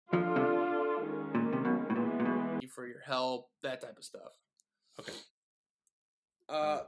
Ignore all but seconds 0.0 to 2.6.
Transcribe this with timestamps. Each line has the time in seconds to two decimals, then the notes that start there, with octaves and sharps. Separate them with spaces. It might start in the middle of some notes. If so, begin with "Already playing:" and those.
0.13 F2 F3 D4 F4 A4
0.36 C2 C3
1.04 D#3 G#3 C#4
1.35 A#2
1.53 C3
1.65 B1 B2
1.90 A2
1.96 A#2 E3 G#3 B3
2.20 A#2
2.25 B1 B2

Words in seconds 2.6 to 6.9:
you for your help, that type of stuff. Okay. Uh, Uh,